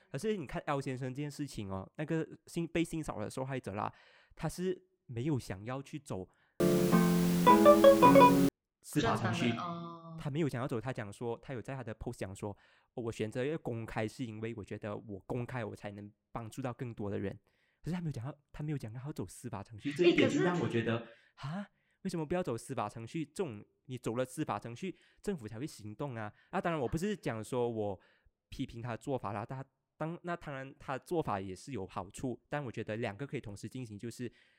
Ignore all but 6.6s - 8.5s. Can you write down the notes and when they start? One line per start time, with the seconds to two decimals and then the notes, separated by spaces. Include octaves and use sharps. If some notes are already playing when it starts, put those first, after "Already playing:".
Already playing: F#2 D3 F3 A3
6.92 F2 F3 A3
7.47 A2 G#3 B4
7.66 D5
7.84 C#5
8.02 F2 C#3 F#3 B4
8.15 C#5
8.20 B4